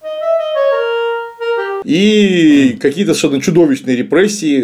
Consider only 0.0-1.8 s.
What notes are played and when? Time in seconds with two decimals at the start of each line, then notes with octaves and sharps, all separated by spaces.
0.03 D#5
0.21 E5
0.38 D#5
0.55 C#5
0.72 A#4
1.39 A#4
1.57 G4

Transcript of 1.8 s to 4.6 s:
И какие-то совершенно чудовищные репрессии.